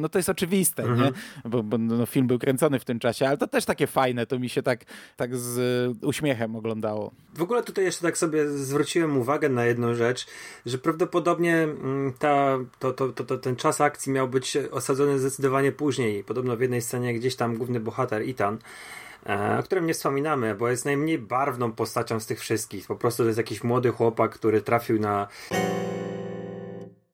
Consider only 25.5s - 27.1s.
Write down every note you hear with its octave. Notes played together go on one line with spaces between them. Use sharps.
A#1 G2 C#5 D#5 F#5 C6